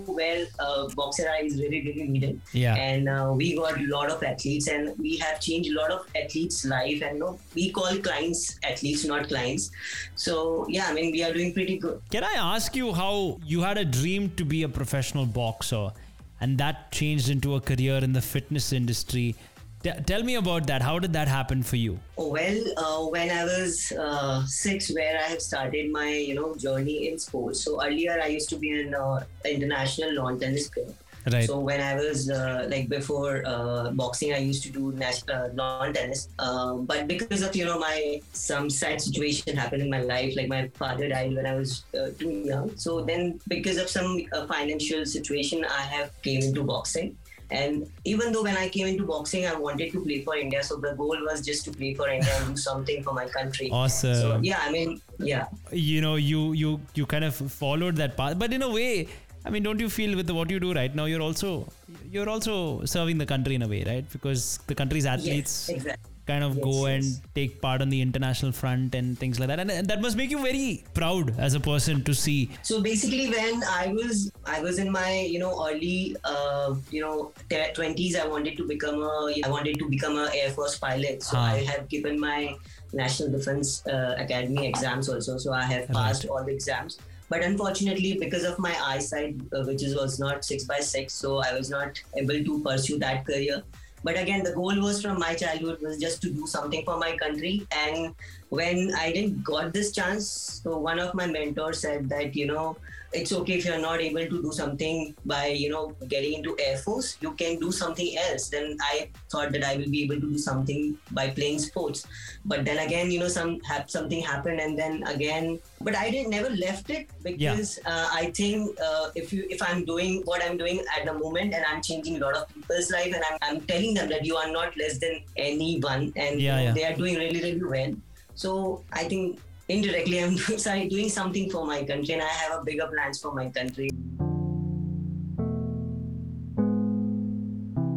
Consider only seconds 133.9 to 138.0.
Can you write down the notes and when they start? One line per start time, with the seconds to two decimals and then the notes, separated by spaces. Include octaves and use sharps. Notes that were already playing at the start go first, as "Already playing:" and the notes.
Already playing: E2 B2 C4
134.19 F2 D3 F3
135.38 E2 B2 A3
136.57 G#2 G#3 B3
137.76 C3 E3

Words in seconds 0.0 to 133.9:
where uh, Boxera is really really needed Yeah. and uh, we got a lot of athletes and we have changed a lot of athletes life and you know we call clients athletes not clients so yeah i mean we are doing pretty good Can I ask you how you had a dream to be a professional boxer, and that changed into a career in the fitness industry? T- tell me about that. How did that happen for you? Oh, well uh, when i was uh, six where i have started my you know journey in sports so earlier i used to be an uh, international lawn tennis player Right. So when I was uh, like before uh, boxing, I used to do national uh, lawn tennis. Um, but because of you know my some sad situation happened in my life, like my father died when I was uh, too young. So then because of some uh, financial situation, I have came into boxing. And even though when I came into boxing, I wanted to play for India. So the goal was just to play for India and do something for my country. Awesome. So yeah, I mean, yeah. you know you you you kind of followed that path but in a way i mean don't you feel with what you do right now you're also you're also serving the country in a way right because the country's athletes Yes, exactly. Kind of Yes, go yes. and take part on the international front and things like that and, and that must make you very proud as a person to see So basically, when I was I was in my you know early uh, you know twenties, I wanted to become a I wanted to become a Air Force pilot. So Ah. I have given my National Defense uh, Academy exams also. So I have passed all the exams. But unfortunately, because of my eyesight, uh, which is, was not six by six, so I was not able to pursue that career. But again, the goal was from my childhood was just to do something for my country. And when I didn't got this chance, so one of my mentors said that you know it's okay if you're not able to do something by you know getting into Air Force, you can do something else. Then I thought that I will be able to do something by playing sports. But then again, you know, some hap- something happened, and then again, but I didn't never left it because uh, I think uh, if you if I'm doing what I'm doing at the moment and I'm changing a lot of people's life and I'm, I'm telling them that you are not less than anyone and Yeah, yeah. they are doing really really well. So I think indirectly I'm sorry, doing something for my country and I have a bigger plans for my country.